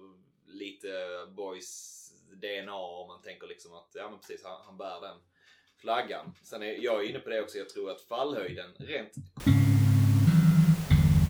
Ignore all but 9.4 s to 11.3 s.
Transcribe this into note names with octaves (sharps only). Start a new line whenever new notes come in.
G#2 C#3 C4 C#4
D#3 E3 F#3
G1 E2 D3